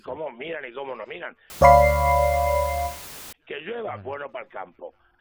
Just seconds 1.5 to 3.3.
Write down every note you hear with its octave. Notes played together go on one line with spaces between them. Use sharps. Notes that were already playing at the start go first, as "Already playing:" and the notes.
D2 C#5 D5 F5 B5 C7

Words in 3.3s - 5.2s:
Que llueva, bueno para el campo.